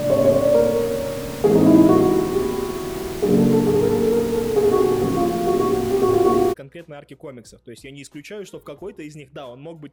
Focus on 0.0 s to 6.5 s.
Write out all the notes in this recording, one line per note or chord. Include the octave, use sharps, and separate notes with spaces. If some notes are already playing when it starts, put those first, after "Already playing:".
Already playing: C#3 F3 A3 D4 D5
C#5
C#5
D5
A#4
E3 G#3 C4 G#4
D#4
E4
F#4
G4
C#3 F#3 A#3 D4 G#4
A4
A4
G#4
A#4
A4
A#4
A4
G#4
F#4
G4
F3 A3 C#4 F#4
F4
F#4
F#4
G4
G4
F#4
F4
F#4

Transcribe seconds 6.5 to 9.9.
конкретной арки комиксов. То есть я не исключаю, что в какой-то из них, да, он мог быть